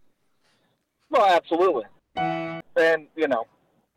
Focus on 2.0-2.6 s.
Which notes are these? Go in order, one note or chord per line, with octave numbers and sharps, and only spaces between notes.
E3 F#5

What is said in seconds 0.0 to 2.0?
Well, absolutely,